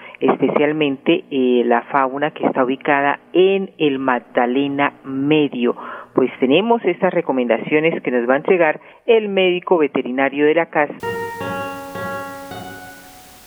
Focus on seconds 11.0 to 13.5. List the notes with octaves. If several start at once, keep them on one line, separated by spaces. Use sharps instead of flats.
A#4
C#4
C#4
F#5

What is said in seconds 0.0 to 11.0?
especialmente eh, la fauna que está ubicada en el Magdalena Medio. Pues tenemos estas recomendaciones que nos va a entregar el médico veterinario de la CAS,